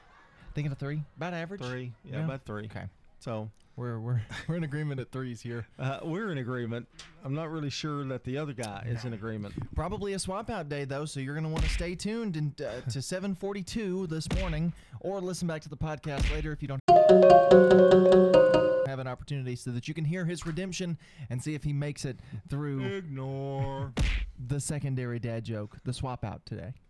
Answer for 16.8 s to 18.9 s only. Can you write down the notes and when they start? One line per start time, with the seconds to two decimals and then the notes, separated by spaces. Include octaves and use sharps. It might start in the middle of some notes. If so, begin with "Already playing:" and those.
16.89 F4
16.96 D#5
17.09 F#3
17.23 C#5
17.30 F4
17.51 F#3 C5
17.71 F#3
17.79 C#5
17.91 F#3
18.06 C#5
18.12 F#3
18.34 D#4 C5
18.54 D#4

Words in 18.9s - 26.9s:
have an opportunity, so that you can hear his redemption and see if he makes it through. Ignore the secondary dad joke, the swap out today.